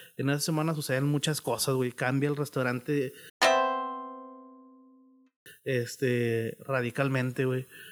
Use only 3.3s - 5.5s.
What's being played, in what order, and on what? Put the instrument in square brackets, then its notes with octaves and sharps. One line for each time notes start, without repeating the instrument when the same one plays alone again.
[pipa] B3 C4 C5 E5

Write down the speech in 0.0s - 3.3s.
En esa semana suceden muchas cosas, güey. Cambia el restaurante,